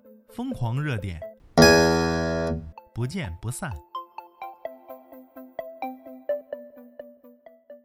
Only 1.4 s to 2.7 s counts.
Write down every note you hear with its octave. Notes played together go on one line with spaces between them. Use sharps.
E2 G#5